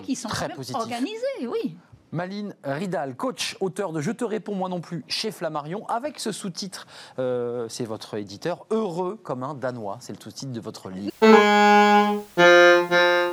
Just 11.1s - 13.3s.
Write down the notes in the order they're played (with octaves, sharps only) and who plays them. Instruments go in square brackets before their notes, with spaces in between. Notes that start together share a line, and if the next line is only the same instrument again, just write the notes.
[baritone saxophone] A3
G#3
F3
F3